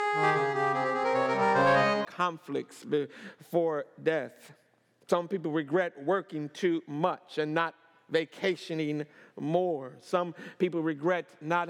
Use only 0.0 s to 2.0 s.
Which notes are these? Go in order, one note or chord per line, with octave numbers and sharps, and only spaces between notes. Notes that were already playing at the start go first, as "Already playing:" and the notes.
Already playing: G#4
D#3
G4
C#3 G#4
C#3 G4
C4 G#4
G4
C4 G#4
A#4
C3 C#5
A#4
G3
A#4
C#3 C5
C#5
G#3 D#5